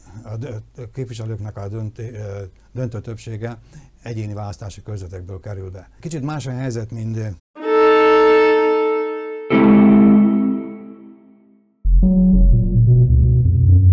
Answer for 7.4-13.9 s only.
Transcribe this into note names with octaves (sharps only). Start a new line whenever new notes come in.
D#4 A4
G#3 C4 E4 G4 A4
F1
F#3
F1
A#2
B2
C#2
B2
F2
F#2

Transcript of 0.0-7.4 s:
a képviselőknek a döntő többsége egyéni választási körzetekből kerül be. Kicsit más a helyzet, mint